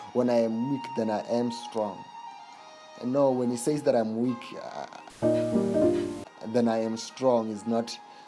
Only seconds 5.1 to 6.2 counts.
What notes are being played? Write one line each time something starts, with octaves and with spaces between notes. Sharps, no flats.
A#2 D#4
G3 A#3
D#4
G2 F4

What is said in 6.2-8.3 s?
then I am strong, is not,